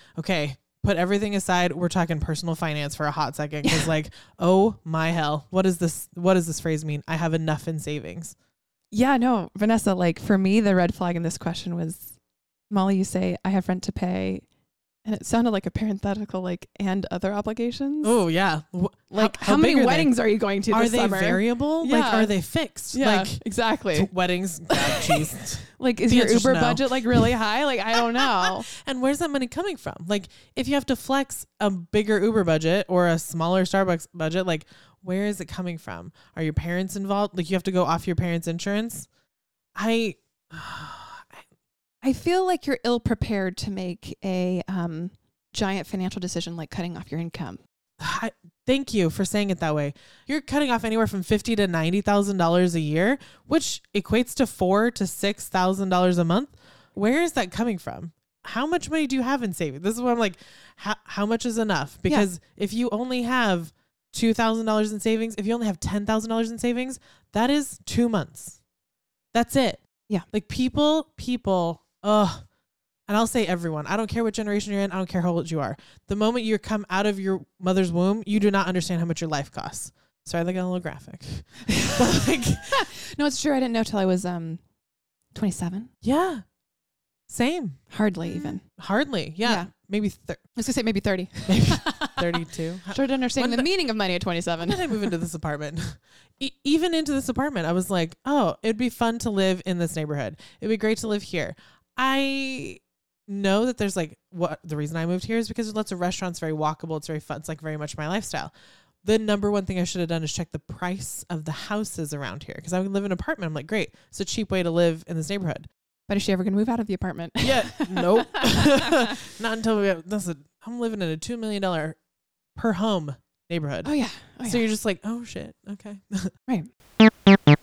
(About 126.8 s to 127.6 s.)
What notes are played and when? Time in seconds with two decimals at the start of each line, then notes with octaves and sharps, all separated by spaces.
127.00 A3
127.27 G3
127.47 D3